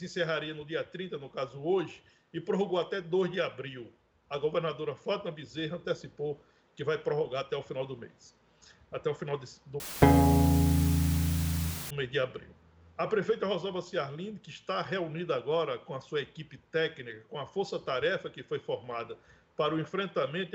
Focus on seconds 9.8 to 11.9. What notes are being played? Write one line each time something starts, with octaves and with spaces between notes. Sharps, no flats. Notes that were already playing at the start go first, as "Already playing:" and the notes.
E2 C#3